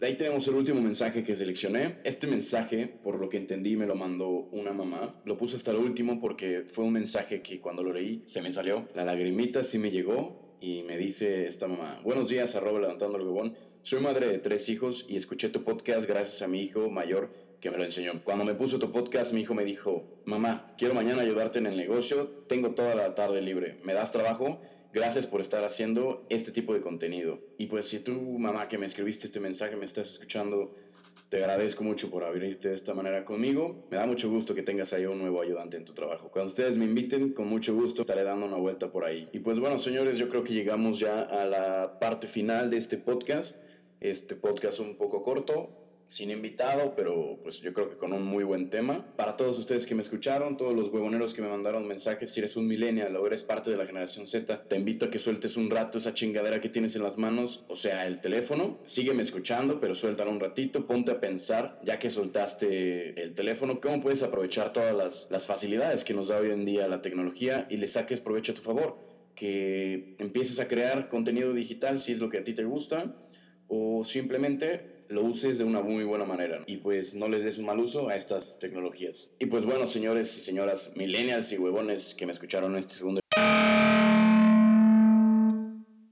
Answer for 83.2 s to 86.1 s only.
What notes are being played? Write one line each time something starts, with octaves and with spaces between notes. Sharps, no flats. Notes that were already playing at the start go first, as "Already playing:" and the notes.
A3 D#5